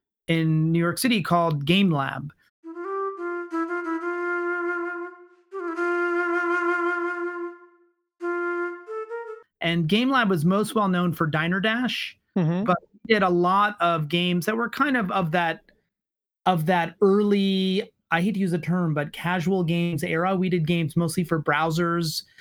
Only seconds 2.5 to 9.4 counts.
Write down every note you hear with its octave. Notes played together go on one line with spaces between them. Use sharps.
E4
F4
G4
F4
E4
F4
E4
F4
G4
F4
E4
F4
F4
A4
A#4
A4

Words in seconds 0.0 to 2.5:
in New York City called Game Lab.